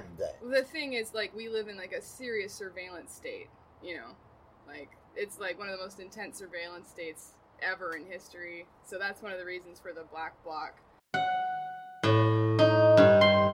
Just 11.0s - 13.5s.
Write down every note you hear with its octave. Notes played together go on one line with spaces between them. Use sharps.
F#5
A2
D#4
G2
C6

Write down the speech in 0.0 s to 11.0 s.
like that. the thing is like we live in like a serious surveillance state, you know. Like it's like one of the most intense surveillance states ever in history. So that's one of the reasons for the black bloc